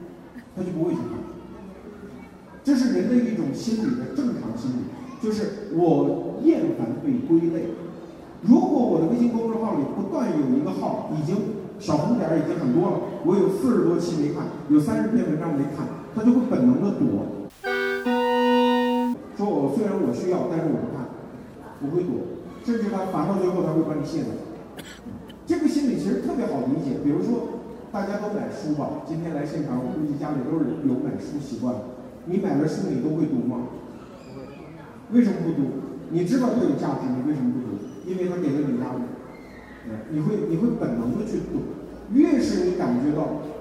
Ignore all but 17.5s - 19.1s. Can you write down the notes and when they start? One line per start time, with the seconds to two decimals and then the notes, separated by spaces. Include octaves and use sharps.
17.64 B3 G4 G6
18.06 B3 B4 A#5